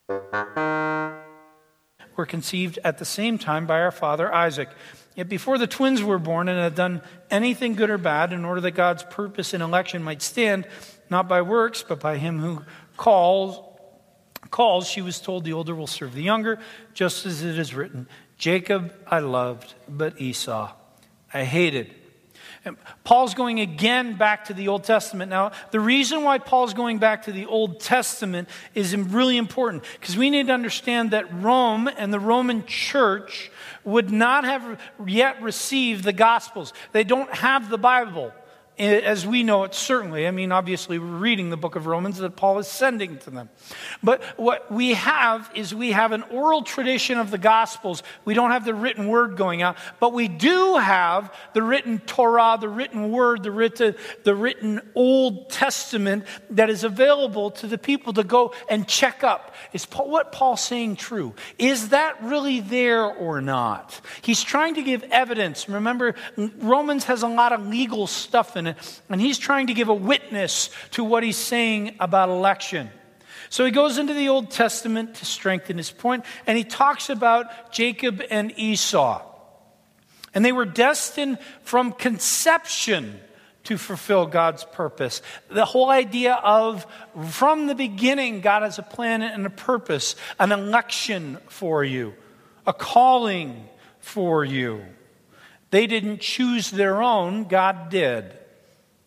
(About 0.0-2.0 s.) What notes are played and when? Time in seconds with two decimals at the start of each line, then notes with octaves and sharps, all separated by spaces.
0.09 G2
0.33 G#2
0.56 D#3